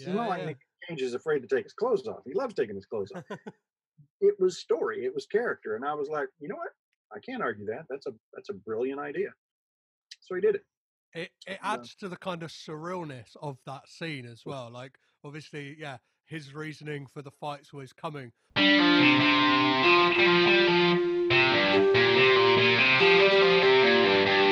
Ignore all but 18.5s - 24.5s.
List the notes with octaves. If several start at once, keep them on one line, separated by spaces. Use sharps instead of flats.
G3 D4
F3
C3
C3
F3 F4
G3 F4
F3
G3
F3
C3
G2
G4
A#2
C3
A#2
A#2
C3
F3 G4
G3
G4
F3
C3 G4
A#2
G2
G2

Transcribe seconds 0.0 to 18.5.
Yeah, it's not like yeah. Nick Cage is afraid to take his clothes off. He loves taking his clothes off. it was story. It was character. And I was like, you know what? I can't argue that. That's a that's a brilliant idea. So he did it. it it Yeah. Uh adds to the kind of surrealness of that scene as well. Like obviously, yeah, his reasoning for the fights was coming,